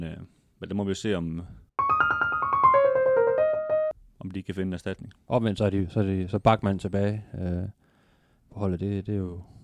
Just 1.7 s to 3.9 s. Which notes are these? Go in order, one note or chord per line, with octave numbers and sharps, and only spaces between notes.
C#6
D#6
F6
F6
F6
D#6
C#6
C#6
C6
C#5
C5
C5
C5
A#4
C5
D#5
D#5
D#5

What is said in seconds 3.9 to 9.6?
om de kan finde en erstatning. Omvendt så er de, så er de så Bachmann tilbage øh, på holdet. Det, det, er jo,